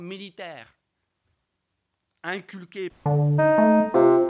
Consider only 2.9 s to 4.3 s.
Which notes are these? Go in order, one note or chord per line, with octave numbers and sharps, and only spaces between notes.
D3
D#4
A3
C3 F4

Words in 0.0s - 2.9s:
militaire, inculquée